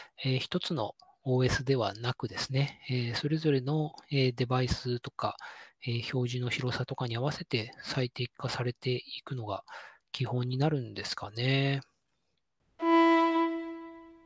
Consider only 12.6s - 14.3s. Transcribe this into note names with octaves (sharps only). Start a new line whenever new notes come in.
E4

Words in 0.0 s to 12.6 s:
えー、一つの OS ではなくですね、えー、それぞれの、えー、デバイスとか、えー、表示の広さとかに合わせて最適化されていくのが基本になるんですかね。